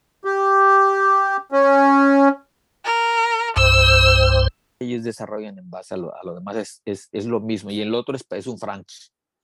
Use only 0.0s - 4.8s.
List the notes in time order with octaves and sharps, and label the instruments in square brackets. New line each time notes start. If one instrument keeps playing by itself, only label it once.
[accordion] G4
C#4
[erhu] A#4
[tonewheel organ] C2 G2 C5 [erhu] E6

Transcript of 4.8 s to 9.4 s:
y ellos desarrollan en base a lo, a lo demás, es, es, es lo mismo. Y el otro es, es un Frankie.